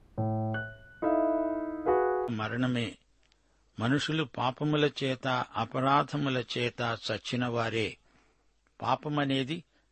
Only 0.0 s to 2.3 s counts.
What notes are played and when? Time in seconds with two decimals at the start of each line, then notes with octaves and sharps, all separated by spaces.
0.18 A2
0.54 F#6
1.02 D#4 E4 A4 E5 F5
1.86 F#4 G#4 B4 F5